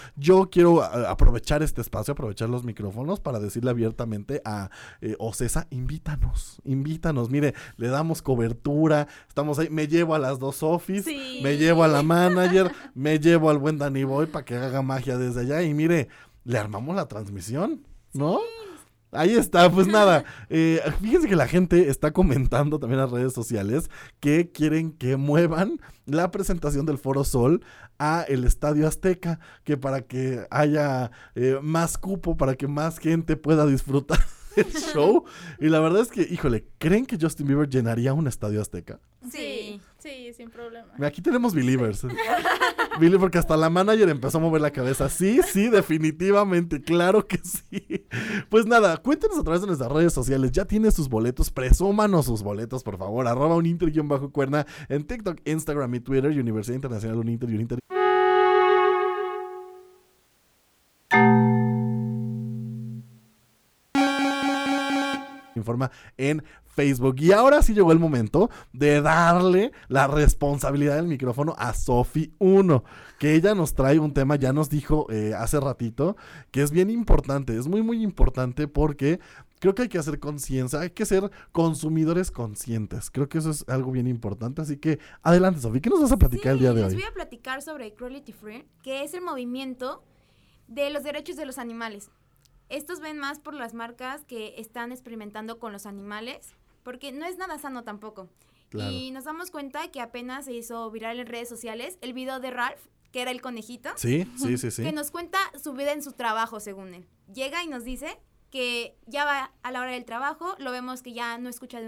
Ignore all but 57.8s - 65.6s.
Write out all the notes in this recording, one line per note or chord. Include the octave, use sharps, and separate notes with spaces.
F#4 G#4
B2 A3 G4 F#5 A#5 A6
C#4 G5